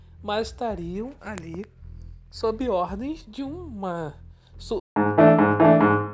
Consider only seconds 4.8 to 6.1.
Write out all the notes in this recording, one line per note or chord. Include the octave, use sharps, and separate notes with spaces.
G#2
E3 A3 D4
G#2
E3 A3 D4
G#2